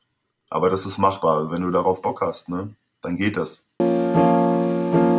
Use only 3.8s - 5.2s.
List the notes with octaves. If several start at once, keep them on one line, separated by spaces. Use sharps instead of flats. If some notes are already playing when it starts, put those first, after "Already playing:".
Already playing: F3 A#3 C#4 F4
F3 A#3 C#4 F4
F3 A#3 C#4 F4